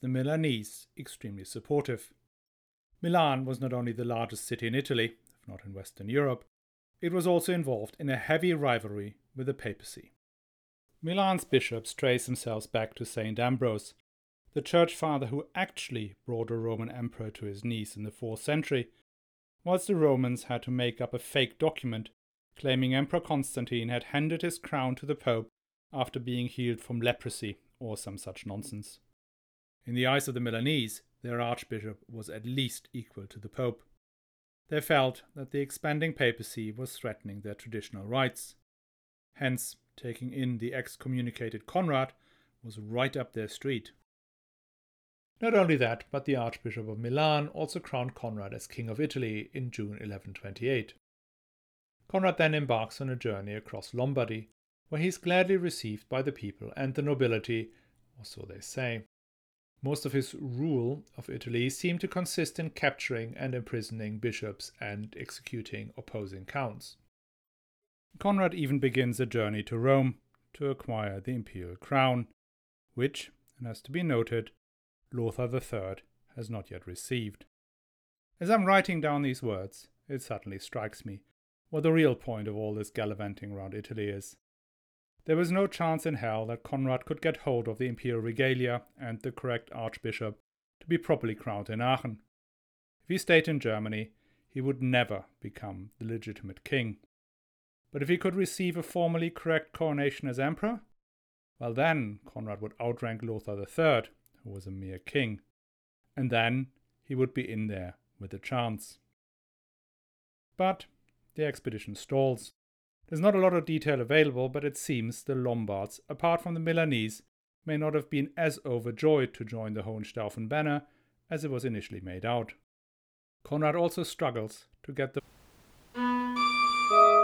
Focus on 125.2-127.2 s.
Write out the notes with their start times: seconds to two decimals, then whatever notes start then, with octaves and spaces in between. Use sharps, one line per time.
125.95 B3
126.36 D6
126.90 G#3 E5 D#6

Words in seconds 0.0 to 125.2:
the Milanese extremely supportive. Milan was not only the largest city in Italy, if not in Western Europe, it was also involved in a heavy rivalry with the papacy. Milan's bishops trace themselves back to St. Ambrose, the church father who actually brought a Roman emperor to his knees in the 4th century whilst the Romans had to make up a fake document claiming Emperor Constantine had handed his crown to the Pope after being healed from leprosy or some such nonsense. In the eyes of the Milanese, their archbishop was at least equal to the Pope. They felt that the expanding papacy was threatening their traditional rights. Hence, taking in the excommunicated Conrad was right up their street. Not only that, but the Archbishop of Milan also crowned Conrad as King of Italy in June 1128. Conrad then embarks on a journey across Lombardy, where he is gladly received by the people and the nobility, or so they say. Most of his rule of Italy seemed to consist in capturing and imprisoning bishops and executing opposing counts. Conrad even begins a journey to Rome to acquire the imperial crown, which, and has to be noted, Lothar III has not yet received. As I'm writing down these words, it suddenly strikes me what the real point of all this gallivanting around Italy is. There was no chance in hell that Conrad could get hold of the imperial regalia and the correct archbishop to be properly crowned in Aachen. If he stayed in Germany, he would never become the legitimate king. But if he could receive a formally correct coronation as emperor, well then Conrad would outrank Lothar III who was a mere king, and then he would be in there with a chance. But the expedition stalls. There's not a lot of detail available, but it seems the Lombards, apart from the Milanese, may not have been as overjoyed to join the Hohenstaufen banner as it was initially made out. Conrad also struggles to get the